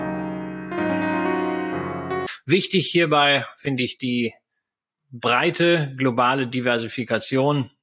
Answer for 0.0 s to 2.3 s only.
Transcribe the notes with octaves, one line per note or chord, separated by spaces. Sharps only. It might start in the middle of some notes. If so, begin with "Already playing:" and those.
Already playing: D#2 C#3 F#3 D#4
F4
G#2 F#3 D#4
C#4
D#4
F4
F#4
F#2 C#3 F3
F#4